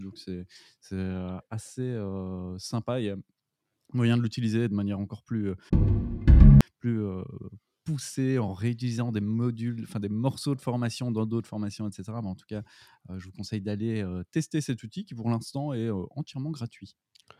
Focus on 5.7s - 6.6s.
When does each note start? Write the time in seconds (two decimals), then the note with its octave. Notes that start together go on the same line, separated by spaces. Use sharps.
5.73 G2
5.88 F4
6.28 B1 F#3
6.40 C#3 G#3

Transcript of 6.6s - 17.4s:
plus poussée en réutilisant des modules, enfin des morceaux de formation dans d'autres formations, etc. Mais en tout cas, je vous conseille d'aller tester cet outil qui, pour l'instant, est entièrement gratuit.